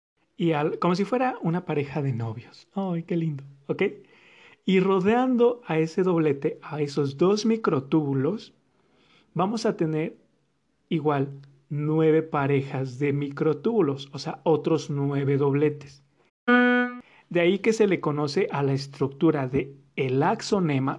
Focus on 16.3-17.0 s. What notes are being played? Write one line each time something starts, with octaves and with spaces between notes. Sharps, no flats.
B3